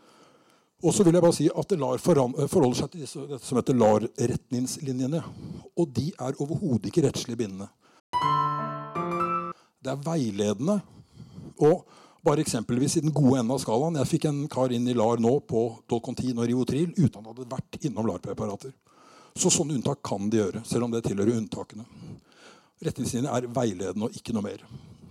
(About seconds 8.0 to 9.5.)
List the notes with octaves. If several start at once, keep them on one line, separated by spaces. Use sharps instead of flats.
B5
D3 C6
A3
F3 D6
D6
E6